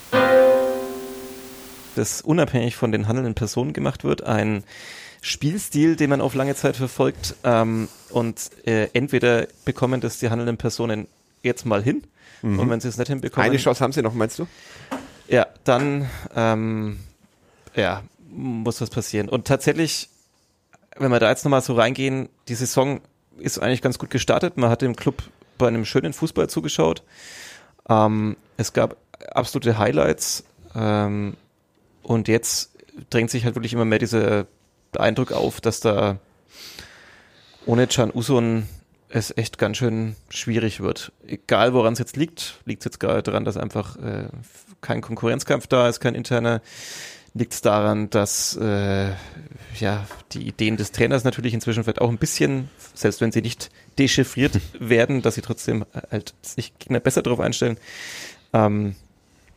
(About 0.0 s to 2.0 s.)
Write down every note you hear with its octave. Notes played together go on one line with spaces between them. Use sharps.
B3 C4 F4 G4 D#5 F5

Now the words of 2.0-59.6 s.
das unabhängig von den handelnden Personen gemacht wird. Ein Spielstil, den man auf lange Zeit verfolgt. Ähm, und äh, entweder bekommen das die handelnden Personen jetzt mal hin. Und wenn sie es nicht hinbekommen, Eine Chance haben sie noch, meinst du? ja, dann ähm, ja, muss was passieren. Und tatsächlich, wenn wir da jetzt nochmal so reingehen, die Saison ist eigentlich ganz gut gestartet. Man hat dem Club bei einem schönen Fußball zugeschaut. Ähm, es gab absolute Highlights. Ähm, und jetzt drängt sich halt wirklich immer mehr dieser Eindruck auf, dass da ohne Can Usun es echt ganz schön schwierig wird. Egal woran es jetzt liegt, liegt es jetzt gerade daran, dass einfach äh, kein Konkurrenzkampf da ist, kein interner. Liegt es daran, dass äh, ja die Ideen des Trainers natürlich inzwischen vielleicht auch ein bisschen, selbst wenn sie nicht dechiffriert werden, dass sie trotzdem halt sich Gegner besser darauf einstellen. Ähm,